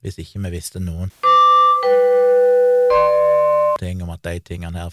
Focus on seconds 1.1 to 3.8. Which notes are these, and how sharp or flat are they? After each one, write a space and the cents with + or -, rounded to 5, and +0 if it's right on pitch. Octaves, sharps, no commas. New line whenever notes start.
C5 -45 D6 +0
B4 +0 G5 +0
D5 +30 C6 +0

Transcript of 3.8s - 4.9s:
ting om at de tingene her